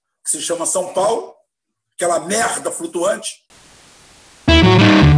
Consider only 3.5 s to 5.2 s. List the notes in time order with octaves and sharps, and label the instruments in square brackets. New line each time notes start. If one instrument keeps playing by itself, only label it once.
[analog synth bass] D#2 [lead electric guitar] E4
[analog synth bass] A2 [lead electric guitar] F#3 F#4
[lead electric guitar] G3 D#4
[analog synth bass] D#2 [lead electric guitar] D3